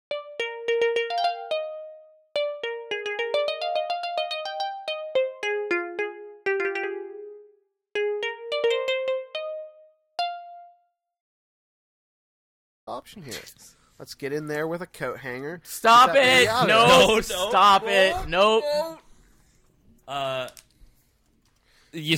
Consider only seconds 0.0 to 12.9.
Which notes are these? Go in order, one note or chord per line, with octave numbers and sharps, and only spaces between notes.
D5
A#4
A#4
A#4
A#4
F5
G5
F5
D#5
D5
A#4
G#4
G#4
A#4
D5
D#5
F5
D#5
F5
F5
D#5
D#5
G5
G5
D#5
C5
G#4
F4
G#4
G4
F4
G4
G4
G#4
G#4
A#4
D5
A#4
C5
C5
C5
D#5
F5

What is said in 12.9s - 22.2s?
option here. Let's get in there with a coat hanger. stop Get that baby it! out of No, there. No, stop it! Nope. uh, you